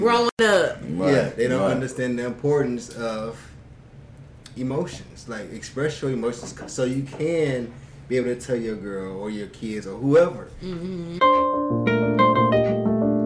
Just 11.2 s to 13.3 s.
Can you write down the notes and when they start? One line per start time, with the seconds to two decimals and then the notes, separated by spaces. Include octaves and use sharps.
11.21 D4 C5
11.38 D4
11.53 D4
11.70 A#2
11.86 A3 A#4
12.03 D4
12.19 A3 C5
12.35 A#2 C5
12.52 G4 D#5
12.68 A3
12.85 A3
13.02 D4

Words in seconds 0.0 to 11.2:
growing up. Yeah, they don't Right. understand the importance of emotions. Like express your emotions so you can be able to tell your girl or your kids or whoever Mm-hmm.